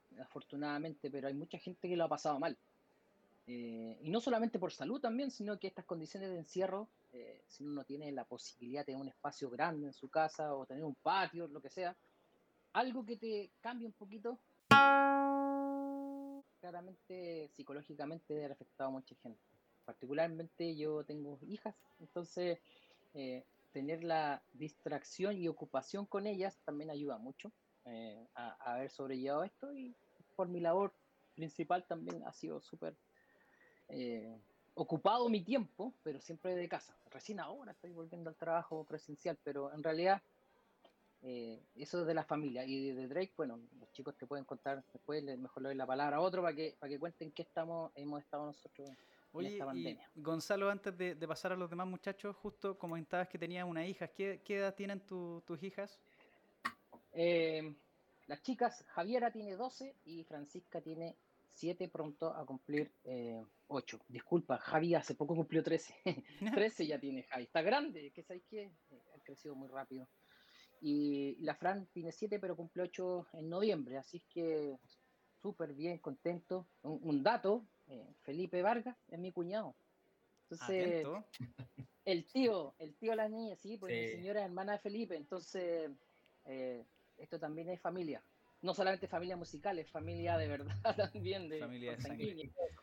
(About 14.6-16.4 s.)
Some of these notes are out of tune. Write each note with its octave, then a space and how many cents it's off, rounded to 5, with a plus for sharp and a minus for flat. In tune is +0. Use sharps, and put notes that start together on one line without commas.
C#4 +0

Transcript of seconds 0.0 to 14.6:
afortunadamente, pero hay mucha gente que lo ha pasado mal. Eh, y no solamente por salud también, sino que estas condiciones de encierro, si uno tiene la posibilidad de tener un espacio grande en su casa o tener un patio, lo que sea, algo que te cambie un poquito,